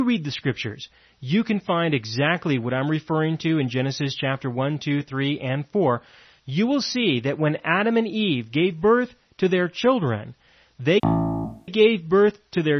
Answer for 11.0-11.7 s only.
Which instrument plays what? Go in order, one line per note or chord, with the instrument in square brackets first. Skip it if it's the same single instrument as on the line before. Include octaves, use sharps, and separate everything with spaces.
[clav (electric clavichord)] A1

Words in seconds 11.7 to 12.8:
gave birth to their